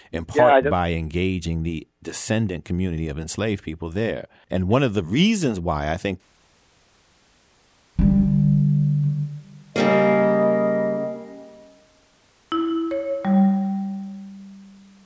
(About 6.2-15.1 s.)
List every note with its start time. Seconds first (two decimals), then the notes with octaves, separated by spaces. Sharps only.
7.99 D3 G3
9.76 C#3 G3 A#3 D#5
12.52 E4
12.91 C#5
13.25 G3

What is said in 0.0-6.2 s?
in part yeah, by engaging the descendant community of enslaved people there. And one of the reasons why I think